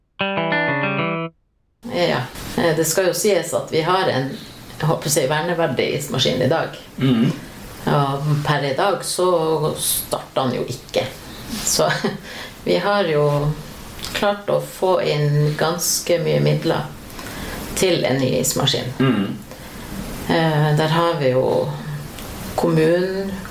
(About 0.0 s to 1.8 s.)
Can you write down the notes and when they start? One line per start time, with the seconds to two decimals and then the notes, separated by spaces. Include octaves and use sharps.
0.21 G3
0.37 E3
0.52 D4
0.68 C#3
0.83 G3
0.99 E3